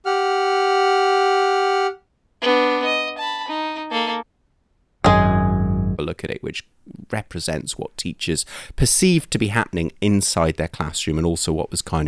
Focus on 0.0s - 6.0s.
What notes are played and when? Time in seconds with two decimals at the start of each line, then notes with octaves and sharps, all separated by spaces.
0.05 G4 F#5 F6
2.41 B3 D4
2.84 D#5
3.18 A5 B5
3.48 D#4
3.91 A#3 A4
5.04 G#1 F#2 G#3 G#4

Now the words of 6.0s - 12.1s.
a look at it, which represents what teachers perceived to be happening inside their classroom and also what was kind